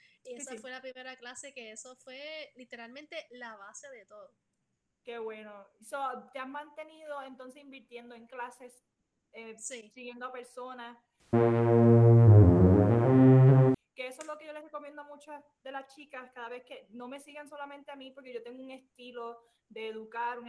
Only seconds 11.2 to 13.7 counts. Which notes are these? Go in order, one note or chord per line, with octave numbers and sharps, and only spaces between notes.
A#2
G#2
F2
F#2
G#2
A#2
C3
C#3
C3